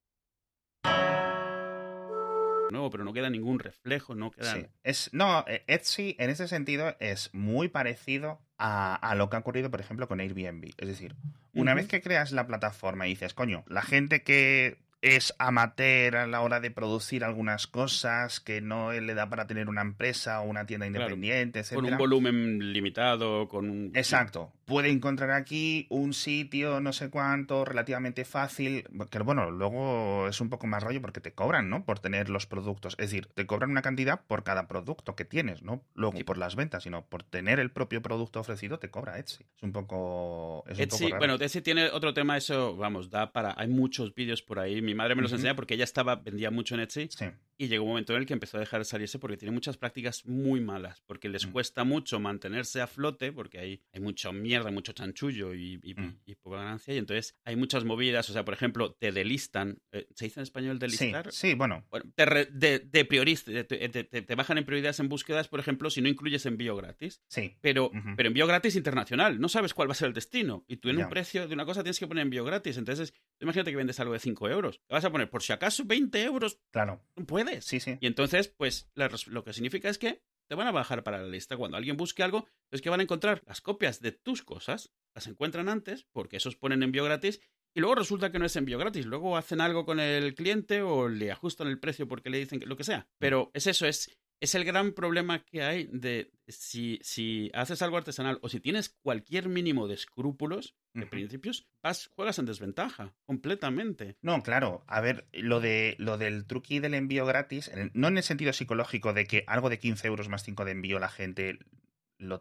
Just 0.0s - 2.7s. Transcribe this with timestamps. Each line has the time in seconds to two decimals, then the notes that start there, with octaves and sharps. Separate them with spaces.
0.84 F#3 E4
2.09 A4